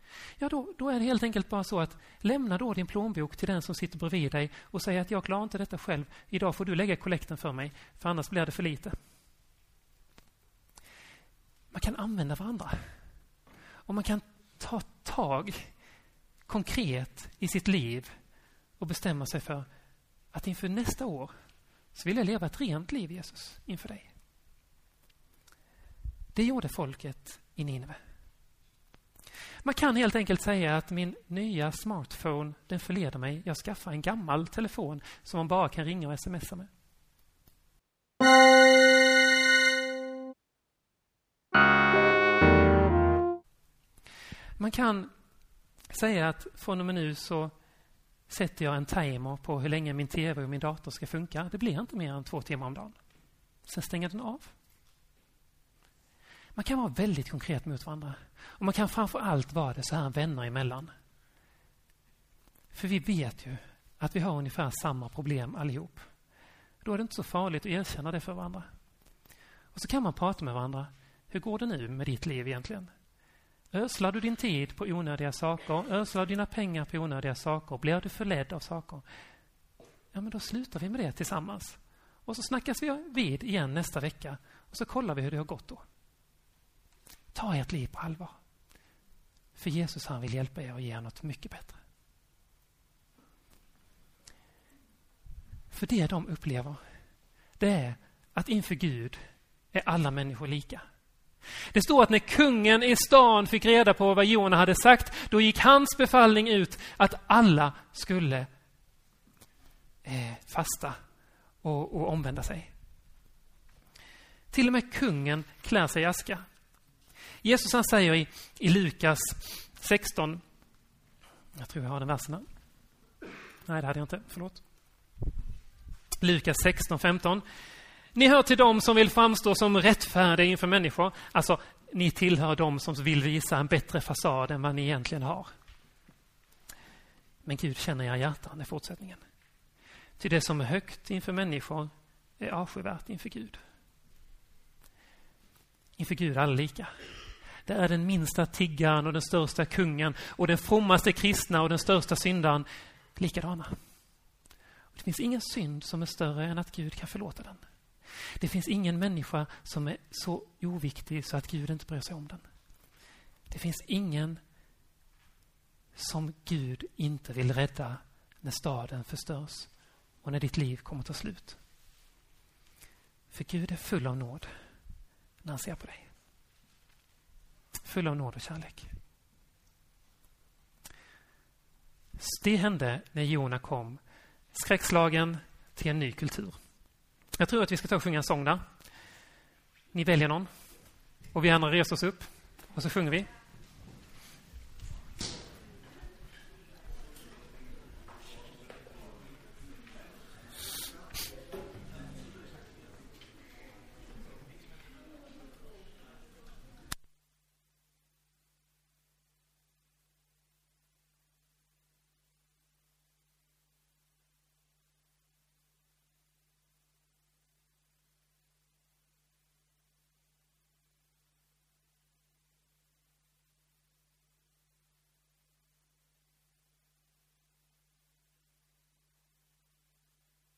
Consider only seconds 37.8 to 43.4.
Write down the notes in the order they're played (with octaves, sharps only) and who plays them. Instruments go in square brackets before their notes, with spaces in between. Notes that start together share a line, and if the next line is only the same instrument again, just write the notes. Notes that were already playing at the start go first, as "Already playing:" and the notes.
[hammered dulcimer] C4 [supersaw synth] F#6 A#6 C7
[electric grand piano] C#2 [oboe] F#4 [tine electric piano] D#6 F6 F#6
[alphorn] G#2 [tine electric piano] G4 D#5
[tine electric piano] E2 [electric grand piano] D#3 A3 [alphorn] G3
[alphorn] F4